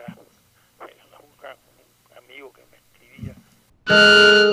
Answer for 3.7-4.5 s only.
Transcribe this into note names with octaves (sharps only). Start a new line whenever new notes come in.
G#3 A4 F6 F#6